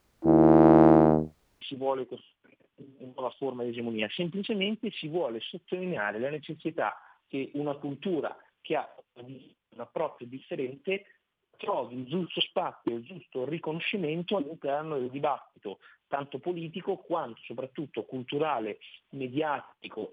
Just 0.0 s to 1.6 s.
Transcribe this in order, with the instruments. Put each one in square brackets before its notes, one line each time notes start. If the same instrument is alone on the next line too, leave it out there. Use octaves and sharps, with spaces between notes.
[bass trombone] D#2 [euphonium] E4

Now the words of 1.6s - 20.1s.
si vuole costruire una nuova forma di egemonia, semplicemente si vuole sottolineare la necessità che una cultura che ha un approccio differente trovi il giusto spazio, il giusto riconoscimento all'interno del dibattito, tanto politico quanto soprattutto culturale, mediatico